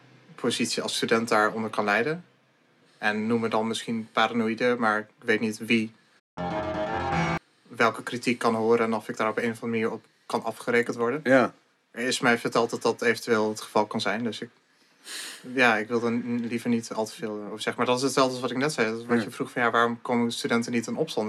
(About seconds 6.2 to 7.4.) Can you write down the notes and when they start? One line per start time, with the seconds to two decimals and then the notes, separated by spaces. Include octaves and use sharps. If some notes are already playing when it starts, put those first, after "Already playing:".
6.37 F1 F2
6.50 G#2
6.56 F2
6.63 G#2
6.74 F1 G#2
6.86 A2
6.93 F2
7.00 C3
7.11 D2 C3 E3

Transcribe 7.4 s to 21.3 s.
welke kritiek kan horen en of ik daar op een of andere manier op kan afgerekend worden. Ja. Er is mij verteld dat dat eventueel het geval kan zijn, dus ik, ja, ik wil er n- liever niet al te veel over zeggen. Maar dat is hetzelfde als wat ik net zei. Dat is wat Ja. je vroeg van ja, waarom komen studenten niet in opstand?